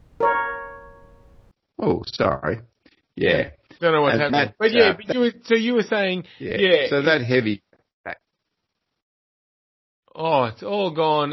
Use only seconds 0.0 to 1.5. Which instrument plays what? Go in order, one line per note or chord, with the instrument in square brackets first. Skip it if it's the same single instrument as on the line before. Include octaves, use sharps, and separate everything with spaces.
[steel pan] A#4 C#5